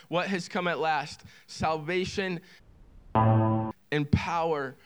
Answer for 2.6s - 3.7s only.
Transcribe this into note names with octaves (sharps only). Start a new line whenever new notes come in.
A2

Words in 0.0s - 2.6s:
What has come at last? Salvation